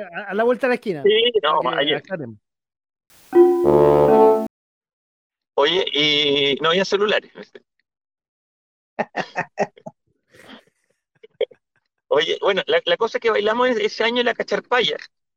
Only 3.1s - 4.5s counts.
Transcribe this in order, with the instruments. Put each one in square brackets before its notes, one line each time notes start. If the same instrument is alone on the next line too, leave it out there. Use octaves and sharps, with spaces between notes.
[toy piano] C#4 F4
[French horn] D2
[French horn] A3 [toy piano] C#4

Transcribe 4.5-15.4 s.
Oye, y no había celulares. Oye, bueno, la, la, cosa que bailamos ese año la cacharpaya,